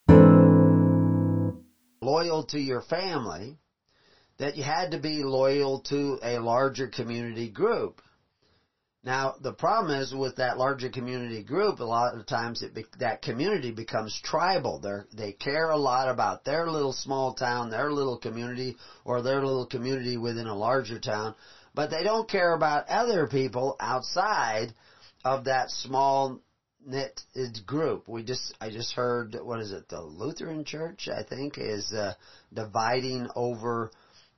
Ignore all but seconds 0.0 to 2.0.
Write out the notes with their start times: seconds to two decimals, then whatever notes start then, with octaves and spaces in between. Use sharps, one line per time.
0.08 G#2 E3 C4 D4 A4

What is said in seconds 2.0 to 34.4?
loyal to your family, that you had to be loyal to a larger community group. Now, the problem is with that larger community group, a lot of times it be, that community becomes tribal. They they care a lot about their little small town, their little community, or their little community within a larger town, but they don't care about other people outside of that small knit group. We just, I just heard, what is it, the Lutheran Church, I think, is uh, dividing over